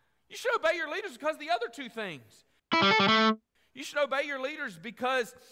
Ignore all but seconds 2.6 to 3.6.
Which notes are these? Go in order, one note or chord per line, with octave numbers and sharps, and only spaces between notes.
E4
G3
A4
G3
A3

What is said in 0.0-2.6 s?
You should obey your leaders because of the other two things.